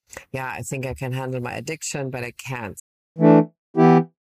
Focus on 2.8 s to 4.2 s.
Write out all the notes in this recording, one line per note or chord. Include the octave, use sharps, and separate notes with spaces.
E3 A3 D4
E3 B3 E4 G4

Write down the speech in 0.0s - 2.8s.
yeah, I think I can handle my addiction, but I can't.